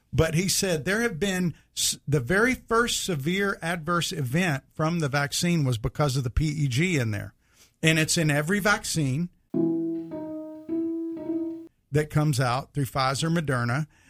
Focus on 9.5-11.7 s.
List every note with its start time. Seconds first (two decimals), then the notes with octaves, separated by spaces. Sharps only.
9.54 E3
10.11 D#4
10.69 E4
11.17 D#4
11.26 E4